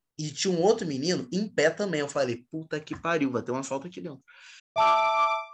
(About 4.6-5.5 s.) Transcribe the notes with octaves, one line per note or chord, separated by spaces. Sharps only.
E5 A5 D6 E6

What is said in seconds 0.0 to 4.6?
E tinha um outro menino em pé também. Eu falei, puta que pariu, vai ter um assalto aqui dentro.